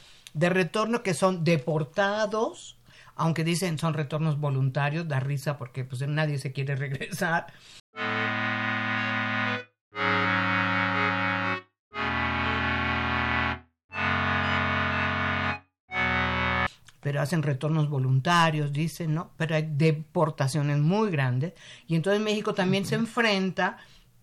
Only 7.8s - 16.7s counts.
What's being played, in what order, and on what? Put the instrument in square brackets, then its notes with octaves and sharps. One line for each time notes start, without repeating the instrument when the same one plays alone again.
[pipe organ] A2 G#3 B3 A4
C#5
B4
G#2 F#3 C#4 G#4
G#4
F#4
E2 B2 A3 C#4 G#4
A4
F#2 C#3 G#3 B3 A5
B5
A5
G#5
E2 B2 F#3 B3 F#5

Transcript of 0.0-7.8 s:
de retorno que son deportados aunque dicen son retornos voluntarios, da risa porque pues nadie se quiere regresar,